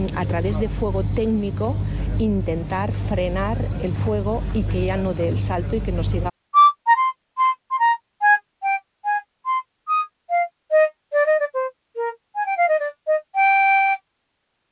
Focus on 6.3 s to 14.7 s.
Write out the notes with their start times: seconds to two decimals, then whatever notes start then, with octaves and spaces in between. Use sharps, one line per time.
6.54 D6
6.87 A#5
6.96 C6
7.38 C6
7.71 C6
7.79 A#5
8.21 G#5
8.63 G5
9.05 G#5
9.46 C6
9.88 D#6
10.30 F5
10.71 D#5
11.13 D5
11.26 D#5
11.40 D5
11.54 C5
11.96 A#4
12.35 G#5
12.46 G5
12.57 F5
12.68 D#5
12.79 D5
13.07 D#5
13.35 G5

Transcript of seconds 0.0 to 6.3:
a través de fuego técnico, intentar frenar el fuego y que ya no dé el salto y que no siga